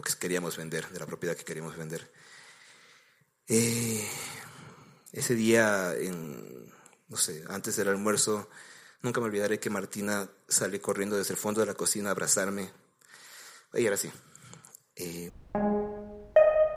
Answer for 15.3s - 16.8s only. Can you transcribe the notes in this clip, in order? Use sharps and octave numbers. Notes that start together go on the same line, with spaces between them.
G#3
D#5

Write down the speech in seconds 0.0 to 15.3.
que queríamos vender, de la propiedad que queríamos vender. Eh, ese día, no sé, antes del almuerzo, nunca me olvidaré que Martina sale corriendo desde el fondo de la cocina a abrazarme. Y era así. Eh,